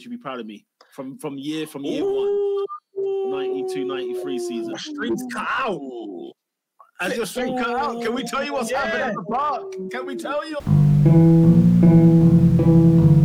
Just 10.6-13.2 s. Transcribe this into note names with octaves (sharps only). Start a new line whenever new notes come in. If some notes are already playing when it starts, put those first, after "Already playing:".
G1
E3
A#1
E3
F1
E3
G1